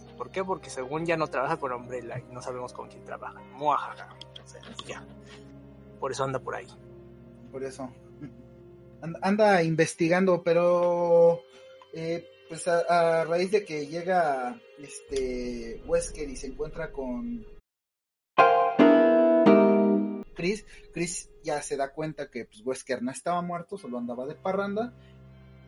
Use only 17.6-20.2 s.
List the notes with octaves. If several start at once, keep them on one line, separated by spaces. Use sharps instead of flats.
A#4 C5 F5 G5 G#5 C6
B3 D4 E4 G#4 A#4
G#3 B3 D#4 G4 A#4 E5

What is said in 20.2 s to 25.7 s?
Chris, Chris ya se da cuenta que pues, Wesker no estaba muerto, solo andaba de parranda.